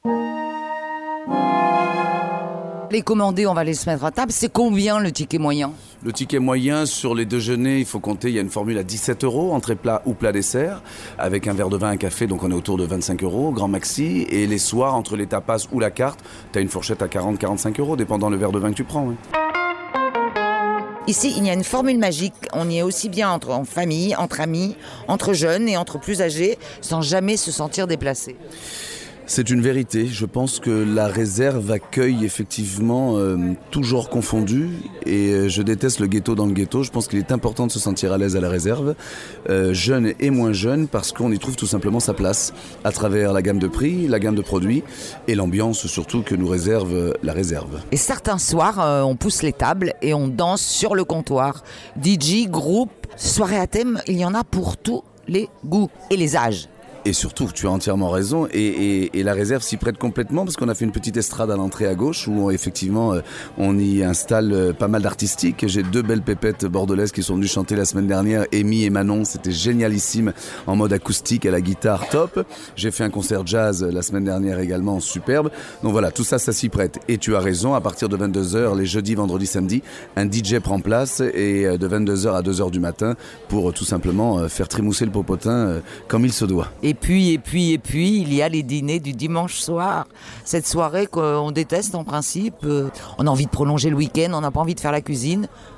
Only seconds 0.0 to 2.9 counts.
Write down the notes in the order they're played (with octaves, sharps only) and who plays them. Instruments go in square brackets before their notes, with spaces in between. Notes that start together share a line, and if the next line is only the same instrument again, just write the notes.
[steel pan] A#3 G#5 [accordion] D#4 [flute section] A#5
[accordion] E3 F3 G3 [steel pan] C4 D4 [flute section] F4 G#5